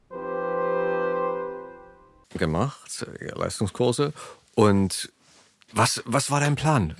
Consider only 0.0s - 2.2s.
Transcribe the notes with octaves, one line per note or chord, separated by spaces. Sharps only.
F3 C4 D#4 G4 B4 C5